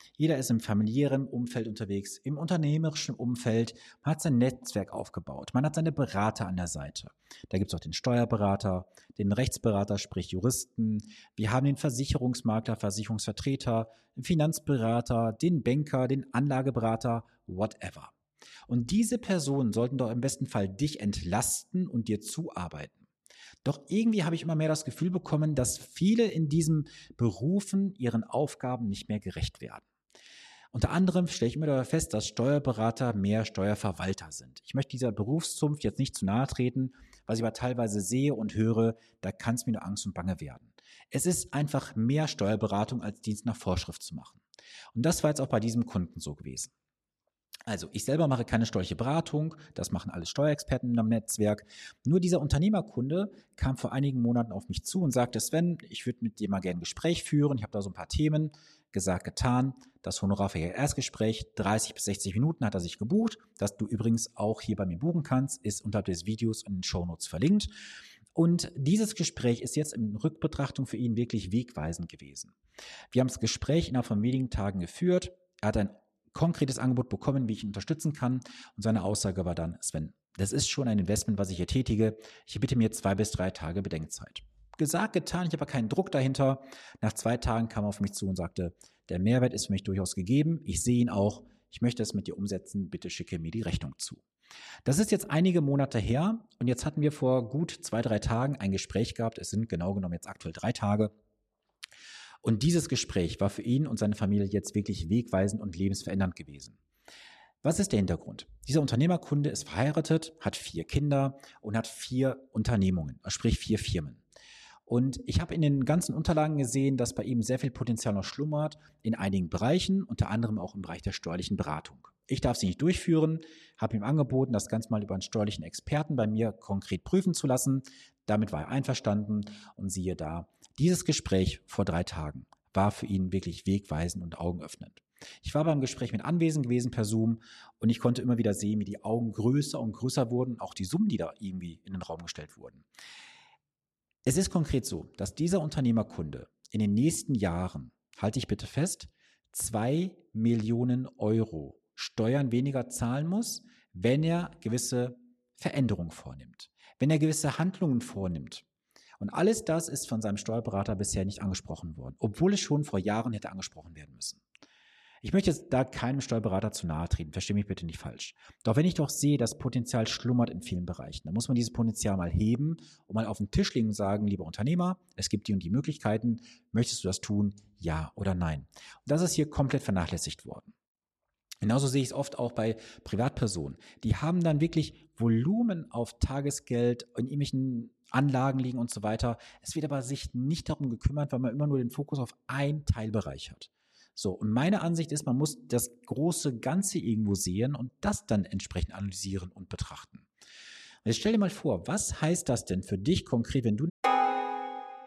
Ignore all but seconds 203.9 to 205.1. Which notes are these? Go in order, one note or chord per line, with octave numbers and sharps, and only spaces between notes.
B3 C4 G#4